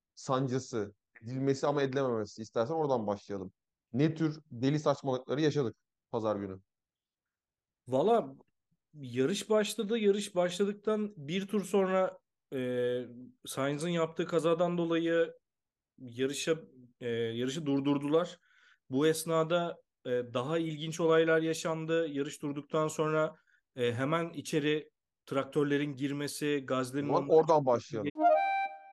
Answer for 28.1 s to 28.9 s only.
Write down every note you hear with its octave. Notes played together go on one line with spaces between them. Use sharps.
D#4
F5
D#5
G5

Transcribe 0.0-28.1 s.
Sancısı, edilmesi ama edilememesi. İstersen oradan başlayalım. Ne tür deli saçmalıkları yaşadık pazar günü? Valla yarış başladı. Yarış başladıktan bir tur sonra e, Sainz'ın yaptığı kazadan dolayı yarışa e, yarışı durdurdular. Bu esnada e, daha ilginç olaylar yaşandı. Yarış durduktan sonra e, hemen içeri traktörlerin girmesi, onların oradan başlayalım.